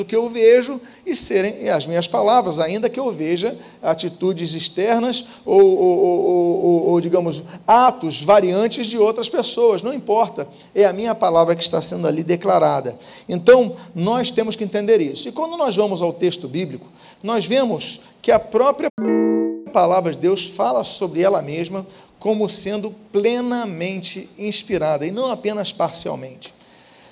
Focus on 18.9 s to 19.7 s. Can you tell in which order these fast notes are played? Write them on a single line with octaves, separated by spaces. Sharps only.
A3 G4 A#4 E4